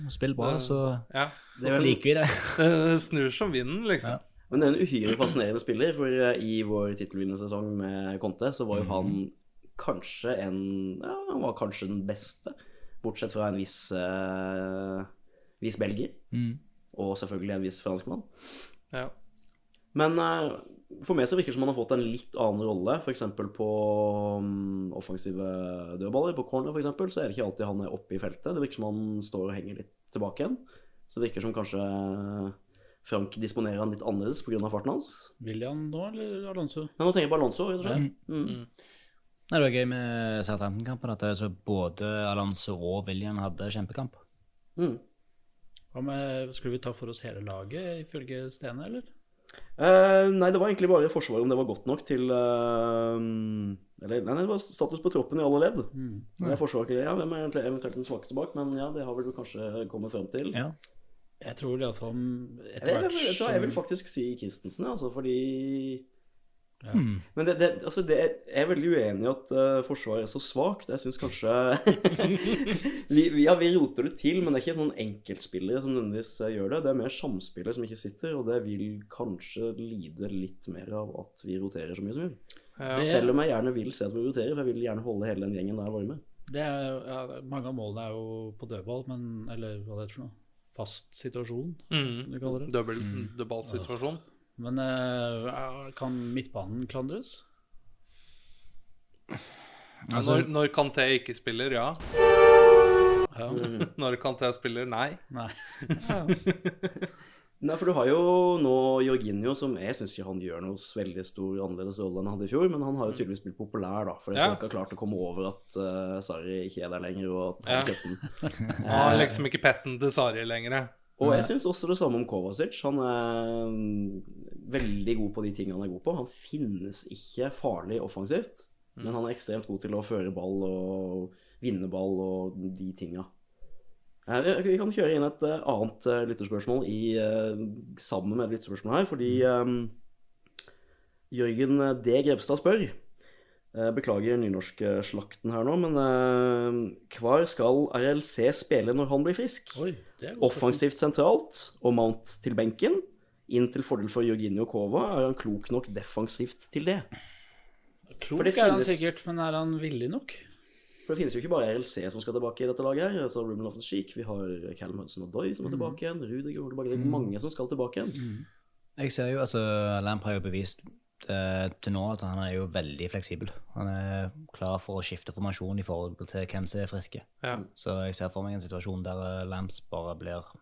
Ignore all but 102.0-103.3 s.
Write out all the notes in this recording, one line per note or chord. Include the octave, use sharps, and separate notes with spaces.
G4 A4 A#4 D5
F#4